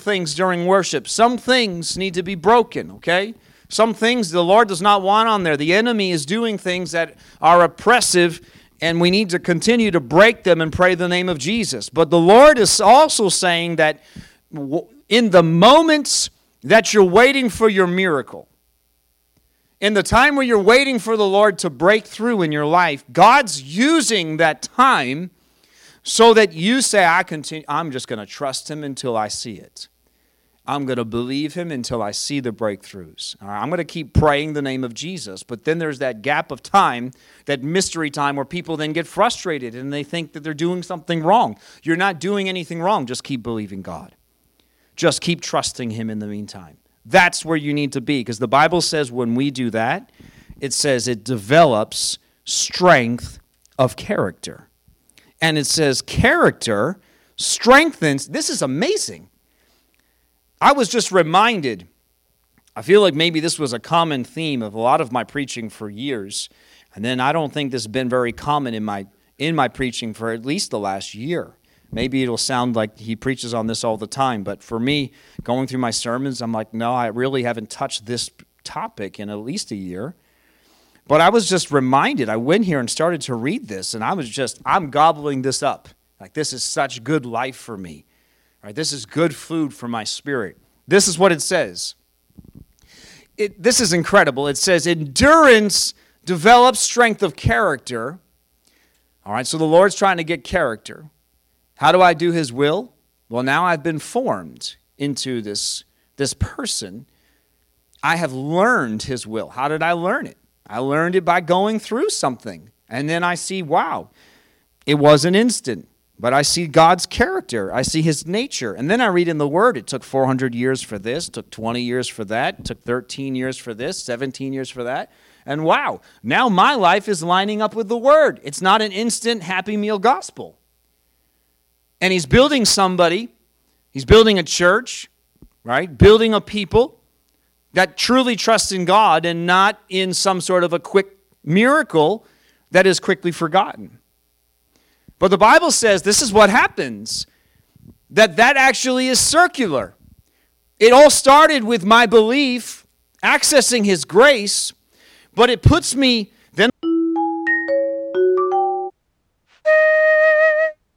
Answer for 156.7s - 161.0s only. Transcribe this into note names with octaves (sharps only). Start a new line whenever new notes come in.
E4
G#5
A#6
C#5
F#4
D6
G5
D#5